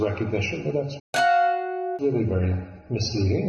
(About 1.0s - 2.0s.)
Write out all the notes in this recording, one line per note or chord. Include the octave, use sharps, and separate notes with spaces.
F#4 F5 F#5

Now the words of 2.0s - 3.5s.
really very misleading